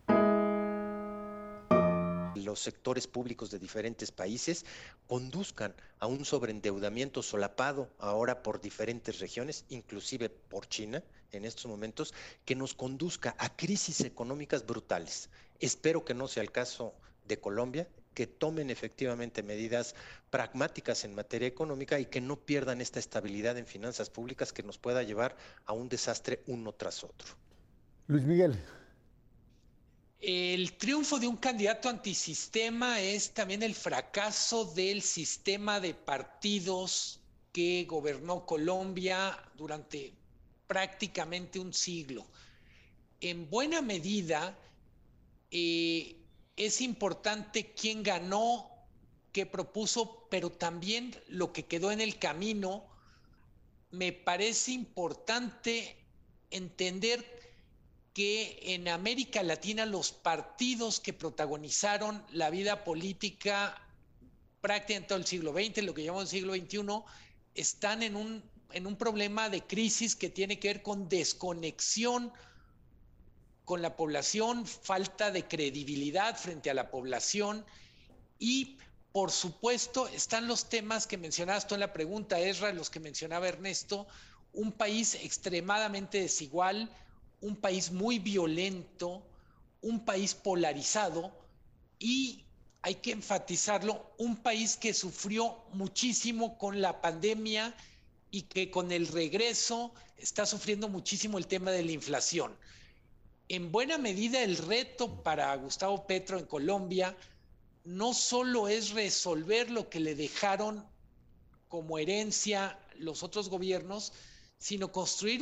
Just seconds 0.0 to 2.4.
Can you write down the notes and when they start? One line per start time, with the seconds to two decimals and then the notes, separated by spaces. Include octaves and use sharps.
0.08 G#3 E4
1.71 F2 D#5 D6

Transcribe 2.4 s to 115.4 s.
los sectores públicos de diferentes países, conduzcan a un sobreendeudamiento solapado ahora por diferentes regiones, inclusive por China en estos momentos, que nos conduzca a crisis económicas brutales. Espero que no sea el caso de Colombia, que tomen efectivamente medidas pragmáticas en materia económica y que no pierdan esta estabilidad en finanzas públicas que nos pueda llevar a un desastre uno tras otro. Luis Miguel. El triunfo de un candidato antisistema es también el fracaso del sistema de partidos que gobernó Colombia durante prácticamente un siglo. En buena medida, eh, es importante quién ganó, qué propuso, pero también lo que quedó en el camino. Me parece importante entender que en América Latina los partidos que protagonizaron la vida política prácticamente en todo el siglo XX, lo que llamamos el siglo XXI, están en un, en un problema de crisis que tiene que ver con desconexión con la población, falta de credibilidad frente a la población y por supuesto están los temas que mencionabas tú en la pregunta, Ezra, los que mencionaba Ernesto, un país extremadamente desigual, un país muy violento, un país polarizado y hay que enfatizarlo, un país que sufrió muchísimo con la pandemia y que con el regreso está sufriendo muchísimo el tema de la inflación en buena medida el reto para Gustavo Petro en Colombia no solo es resolver lo que le dejaron como herencia los otros gobiernos, sino construir